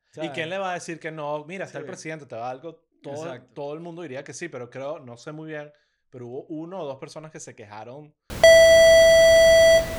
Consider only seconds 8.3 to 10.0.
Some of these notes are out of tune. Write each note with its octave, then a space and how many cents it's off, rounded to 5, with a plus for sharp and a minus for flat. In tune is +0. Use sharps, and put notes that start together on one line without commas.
E5 -5